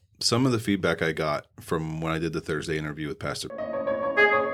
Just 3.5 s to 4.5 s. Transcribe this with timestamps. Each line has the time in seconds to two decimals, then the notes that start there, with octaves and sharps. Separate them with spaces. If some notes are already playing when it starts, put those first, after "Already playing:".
Already playing: C#5
3.58 D#5
3.73 C#5
3.87 C#5
4.03 C#5
4.17 G#4 D#5
4.33 C#5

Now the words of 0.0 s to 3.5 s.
some of the feedback I got from when I did the Thursday interview with Pastor